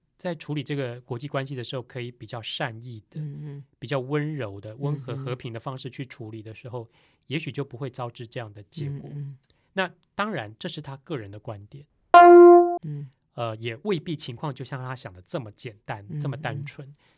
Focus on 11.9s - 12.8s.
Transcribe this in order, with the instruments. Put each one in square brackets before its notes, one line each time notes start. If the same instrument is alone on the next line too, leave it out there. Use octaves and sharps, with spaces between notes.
[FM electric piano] F4